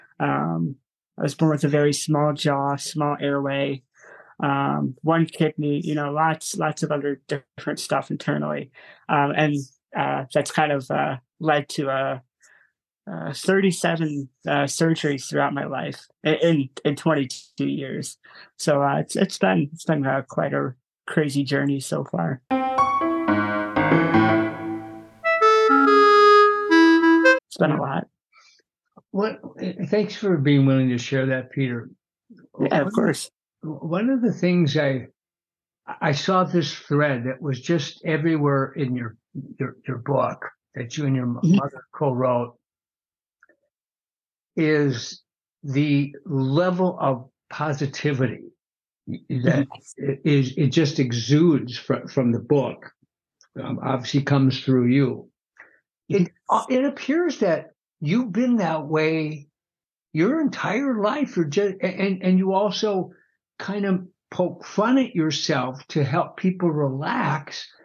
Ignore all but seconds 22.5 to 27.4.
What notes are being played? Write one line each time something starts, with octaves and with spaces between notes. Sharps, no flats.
C4
C#6
E4
G#2
G#1
E3
A2
E4
E5
A4
C#4
G#4
E4
E4
C5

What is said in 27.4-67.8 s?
It's been a lot. what? Thanks for being willing to share that, Peter. Yeah, of course. One of the things I I saw this thread that was just everywhere in your your, your book that you and your mm-hmm. mother co-wrote is the level of positivity that is it just exudes from, from the book um, obviously comes through you. It uh, it appears that you've been that way your entire life. You're just and and you also kind of poke fun at yourself to help people relax